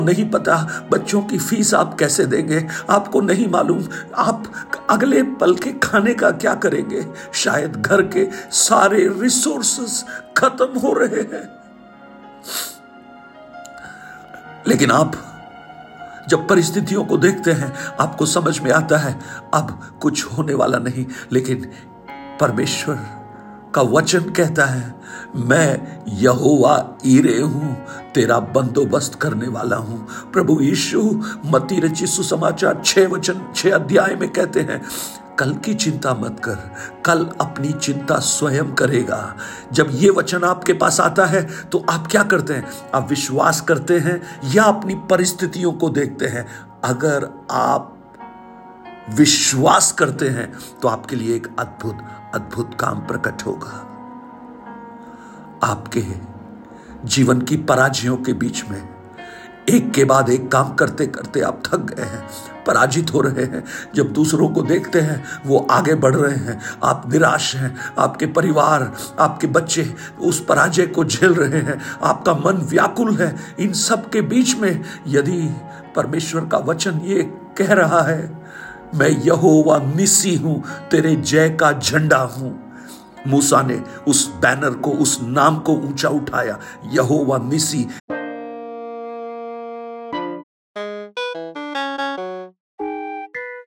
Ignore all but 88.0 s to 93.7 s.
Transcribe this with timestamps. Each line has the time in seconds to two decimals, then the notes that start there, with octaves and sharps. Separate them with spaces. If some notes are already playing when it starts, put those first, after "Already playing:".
88.10 A#3 D4 C5 D#5
90.13 F3 D4 B5
90.76 G#3
91.17 B4
91.35 E3
91.55 D4
91.75 C#4
91.98 C#4
92.18 F#3
92.79 D#4 G#4 G5 G#5
93.34 B4 A6 B6 C7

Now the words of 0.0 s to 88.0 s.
नहीं पता बच्चों की फ़ीस आप कैसे देंगे। आपको नहीं मालूम आप अगले पल के खाने का क्या करेंगे। शायद घर के सारे रिसोर्सेस खत्म हो रहे हैं। लेकिन आप जब परिस्थितियों को देखते हैं, आपको समझ में आता है, अब कुछ होने वाला नहीं, लेकिन परमेश्वर का वचन कहता है, मैं यहोवा ईरे हूँ, तेरा बंदोबस्त करने वाला हूँ। प्रभु यीशु मती रची सुसमाचार छह वचन, छह अध्याय में कहते हैं, कल की चिंता मत कर, कल अपनी चिंता स्वयं करेगा। जब ये वचन आपके पास आता है तो आप क्या करते हैं? आप विश्वास करते हैं या अपनी परिस्थितियों को देखते हैं? अगर आप विश्वास करते हैं तो आपके लिए एक अद्भुत अद्भुत काम प्रकट होगा। आपके जीवन की पराजयों के बीच में, एक के बाद एक काम करते करते आप थक गए हैं, पराजित हो रहे हैं। जब दूसरों को देखते हैं, वो आगे बढ़ रहे हैं, आप निराश हैं, आपके परिवार, आपके बच्चे उस पराजय को झेल रहे हैं, आपका मन व्याकुल है। इन सब के बीच में यदि परमेश्वर का वचन ये कह रहा है मैं यहोवा निसी हूँ, तेरे जय का झंडा हूँ। मूसा ने उस बैनर को, उस नाम को ऊँचा उठाया। यहोवा निसी